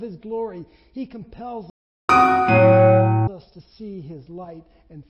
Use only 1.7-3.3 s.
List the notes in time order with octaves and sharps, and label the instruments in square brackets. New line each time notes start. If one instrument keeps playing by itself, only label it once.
[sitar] F#4 [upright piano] D#6 D7
[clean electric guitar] A2 [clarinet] F#3 [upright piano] D#7